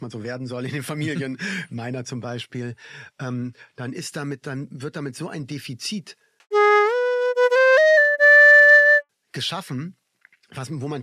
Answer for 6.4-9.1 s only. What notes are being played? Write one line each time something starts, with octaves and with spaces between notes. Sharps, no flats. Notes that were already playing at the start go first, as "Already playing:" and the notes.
G#4
B4
B4
B4
C5
D#5
D5
D5